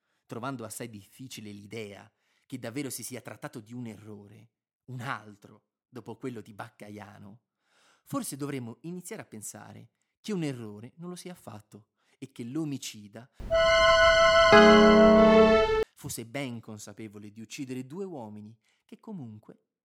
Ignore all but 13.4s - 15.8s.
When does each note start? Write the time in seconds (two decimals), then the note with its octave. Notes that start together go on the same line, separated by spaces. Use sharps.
13.50 E5 C6 F#6
14.52 D#3 F#3 A3 G#4
15.13 A4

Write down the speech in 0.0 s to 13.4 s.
trovando assai difficile l'idea che davvero si sia trattato di un errore, un altro, dopo quello di Baccaiano, forse dovremmo iniziare a pensare che un errore non lo sia affatto e che l'omicida